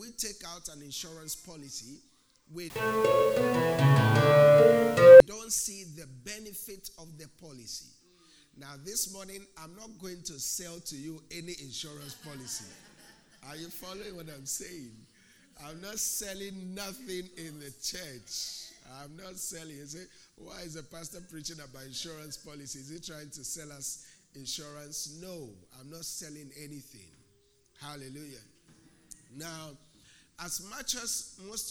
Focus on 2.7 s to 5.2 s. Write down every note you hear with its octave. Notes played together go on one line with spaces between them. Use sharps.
A3
C#5
B3
E3
C#3
A2
D3
A#3
F3